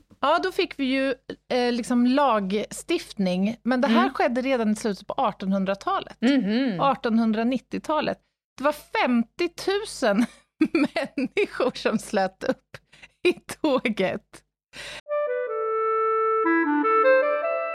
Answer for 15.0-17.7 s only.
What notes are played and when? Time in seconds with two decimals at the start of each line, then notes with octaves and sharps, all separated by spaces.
15.09 D5
15.28 B4
15.48 A4
16.45 E4
16.65 D4
16.84 A4
17.04 C5
17.22 D5
17.43 E5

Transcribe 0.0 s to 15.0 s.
Ja, då fick vi ju eh, liksom lagstiftning, men det här mm. skedde redan i slutet på 1800-talet. Mm -hmm. 1890-talet. Det var 50 000 människor som slöt upp i tåget.